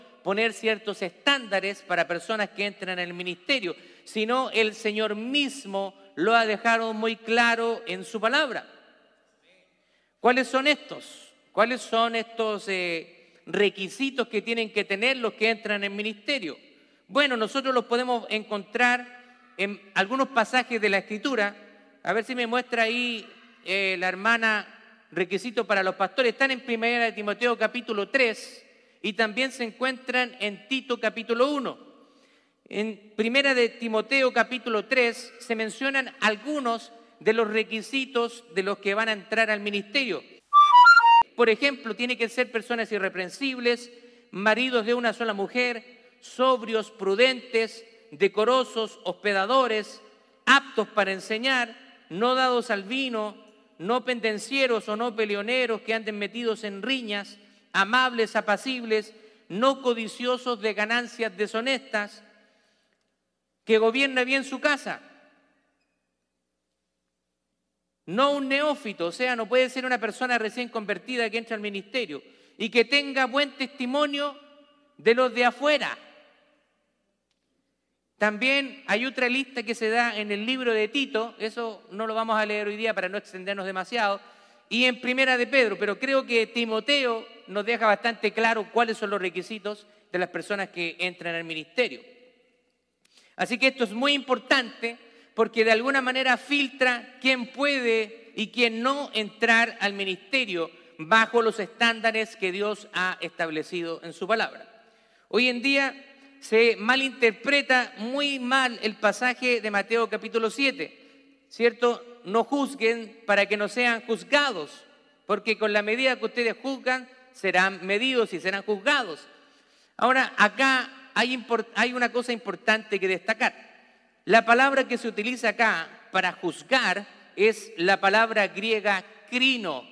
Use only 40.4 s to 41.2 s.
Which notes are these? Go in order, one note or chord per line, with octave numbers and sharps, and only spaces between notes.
D6
B5
F6
A#5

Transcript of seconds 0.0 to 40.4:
poner ciertos estándares para personas que entran el ministerio, sino el Señor mismo lo ha dejado muy claro en su palabra. ¿Cuáles son estos? ¿Cuáles son estos eh, requisitos que tienen que tener los que entran en ministerio? Bueno, nosotros los podemos encontrar en algunos pasajes de la Escritura, a ver si me muestra ahí eh, la hermana requisito para los pastores. Están en Primera de Timoteo capítulo 3 y también se encuentran en Tito capítulo 1. En Primera de Timoteo capítulo 3 se mencionan algunos de los requisitos de los que van a entrar al ministerio.